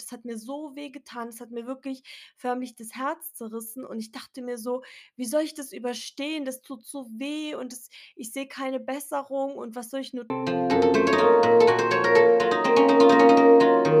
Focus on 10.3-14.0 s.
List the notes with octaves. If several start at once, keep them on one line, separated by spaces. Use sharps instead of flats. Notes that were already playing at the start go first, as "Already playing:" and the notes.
Already playing: C3 C4 A4
F3
F#2 A4
A4
A3 C5
C#5
D#4
A#3 F4
A#2
A4
A#2 F#4
C5
F3 C#5
A#4
A#3 A4
F#3 F4
D#4
A#3 C4
C#4
A#3 D#4
F4
A#3 D#4
C#4
D#4
A#3
F#3 F4
D#3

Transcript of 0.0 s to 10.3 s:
Das hat mir so wehgetan. Das hat mir wirklich förmlich das Herz zerrissen und ich dachte mir so: „Wie soll ich das überstehen? Das tut so weh und das ich sehe keine Besserung und was soll ich nur